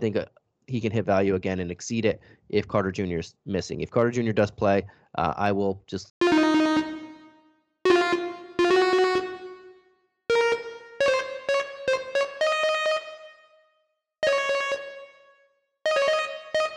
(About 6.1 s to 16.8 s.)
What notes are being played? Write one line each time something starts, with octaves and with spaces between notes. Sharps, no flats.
F4
D#4
F#4
F4
F4
F#4
A#4
C#5
C5
C#5
C5
C#5
D#5
D#5
C#5
D#5
C#5
D#5
D#5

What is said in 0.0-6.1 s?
think a, he can hit value again and exceed it if Carter Jr. is missing. If Carter Jr. does play, uh, I will just